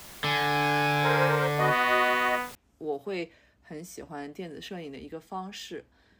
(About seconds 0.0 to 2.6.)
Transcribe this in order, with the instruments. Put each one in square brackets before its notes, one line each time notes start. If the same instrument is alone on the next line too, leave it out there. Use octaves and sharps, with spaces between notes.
[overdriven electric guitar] D3 [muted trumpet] G#5
[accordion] A#4 C5
[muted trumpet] B3 [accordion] F#4 D#5